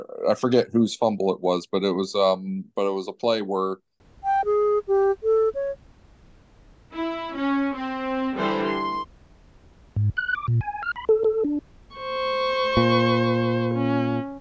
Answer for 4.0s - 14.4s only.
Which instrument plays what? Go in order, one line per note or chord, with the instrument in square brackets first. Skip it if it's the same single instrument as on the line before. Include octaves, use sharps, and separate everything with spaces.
[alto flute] G5
G#4
G4
A4
C#5
[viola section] E4
C#4
C4
D3 E3 G3 C5
C6
[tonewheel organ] G#2
F#6
D6
A#2
G#5
F6
B5
A4
A4
D4
[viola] C5 C#6
[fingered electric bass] A#2
[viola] C#4